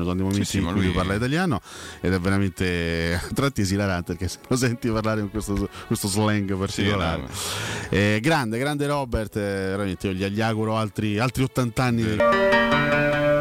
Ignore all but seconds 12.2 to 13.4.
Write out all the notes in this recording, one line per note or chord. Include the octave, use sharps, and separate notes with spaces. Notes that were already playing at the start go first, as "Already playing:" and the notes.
Already playing: A#3 D5
G3
A#3
D3
D3
D3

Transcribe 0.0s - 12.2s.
Sono dei momenti sì, in ma cui lui lui- parla italiano ed è veramente a tratti esilarante perché se lo senti parlare con questo, questo slang particolare. No, Eh, grande, grande Robert, eh, veramente io gli, gli auguro altri, altri 80 anni Vero.